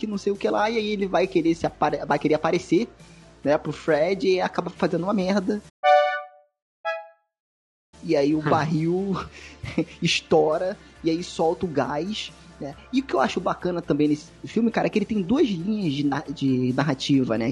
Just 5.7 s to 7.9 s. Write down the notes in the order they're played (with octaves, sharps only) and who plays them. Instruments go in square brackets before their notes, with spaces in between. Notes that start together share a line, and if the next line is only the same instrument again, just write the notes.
[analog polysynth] D5 F#5
E5 G#5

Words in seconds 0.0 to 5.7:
que não sei o que lá. E aí ele vai querer se vai querer aparecer, né, pro Fred e acaba fazendo uma merda.